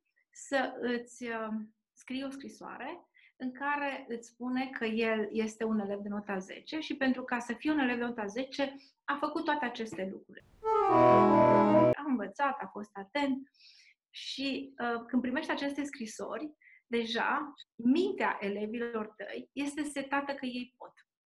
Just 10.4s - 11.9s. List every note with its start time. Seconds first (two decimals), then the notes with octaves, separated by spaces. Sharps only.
10.65 A4
10.72 G#4
10.80 G4
10.88 B2 E4 F#4
11.08 G#3
11.26 B2 D4 E4
11.46 G#3
11.65 B2 D#4
11.73 E4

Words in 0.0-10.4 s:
să îți uh, scrii o scrisoare în care îți spune că el este un elev de nota 10 și pentru ca să fie un elev de nota 10 a făcut toate aceste lucruri.